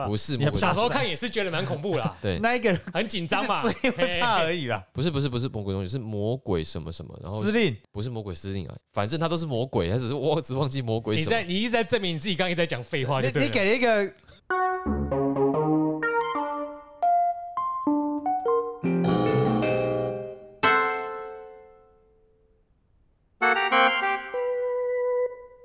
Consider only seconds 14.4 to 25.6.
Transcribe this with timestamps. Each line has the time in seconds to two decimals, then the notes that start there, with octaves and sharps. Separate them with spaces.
14.50 F#4
14.86 D2
15.11 C#3
15.36 C#3
15.54 D#3
16.03 A#4
16.21 C6
16.35 D4
17.03 F5
17.57 C6
17.87 D4
18.26 F#5
18.46 A#4 C6
18.84 F3 C4 G4
19.04 B1 G#2
19.26 C2 C3 A4
19.45 A3 D#4 G5
19.62 G4 C5 D#5
20.63 A4 C5 E5 F#5
23.42 A#3 F#4 A4 F#5
23.55 G4 A#5
23.72 A#3 C4 G5 C6 C#6 F#6
23.87 C6 F6
24.02 G4
24.34 B4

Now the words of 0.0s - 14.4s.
不是你魔鬼小时候看也是觉得蛮恐怖啦， 对，那一个很紧张嘛。最会怕而已啦。不是不是不是魔鬼东西，是魔鬼什么什么，然后司令，不是魔鬼司令啊，反正他都是魔鬼，他只是我只忘记魔鬼你在。你一直在证明你自己刚刚一直在讲废话，就对了。你你给了一个